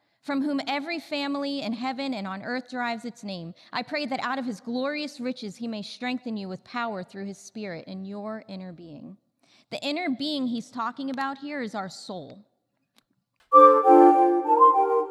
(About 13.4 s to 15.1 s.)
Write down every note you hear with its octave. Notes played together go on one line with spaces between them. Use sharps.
D4 A4 C5 D6
D4 F4 A4 C5 G5
F4 C5
D#4 A#4 A5
A#5
C6
D#4 G4 A#4 G5
G5